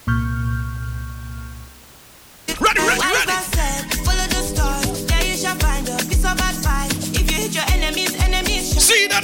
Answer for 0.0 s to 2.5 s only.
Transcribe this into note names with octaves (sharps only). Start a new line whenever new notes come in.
C2 A#2 C#6 F6 G6